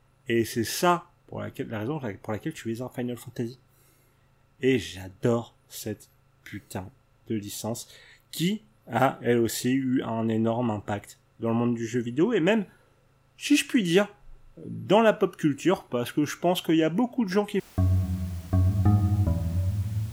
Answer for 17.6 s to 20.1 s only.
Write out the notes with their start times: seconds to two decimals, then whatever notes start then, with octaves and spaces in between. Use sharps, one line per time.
17.78 F#2
18.03 E2
18.53 F#2
18.69 G#2
18.85 G#2
19.02 F#2
19.27 E2
19.52 F#2
19.69 G#2
19.84 A2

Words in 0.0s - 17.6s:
Et c'est ça pour laquelle, la raison pour laquelle tu es un Final Fantasy. Et j'adore cette putain de licence qui a elle aussi eu un énorme impact dans le monde du jeu vidéo et même, si je puis dire, dans la pop culture, parce que je pense qu'il y a beaucoup de gens qui